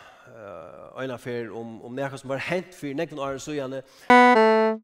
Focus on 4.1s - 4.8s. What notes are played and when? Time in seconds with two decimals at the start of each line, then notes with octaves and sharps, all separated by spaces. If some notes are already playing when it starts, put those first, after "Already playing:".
Already playing: B3
4.35 A3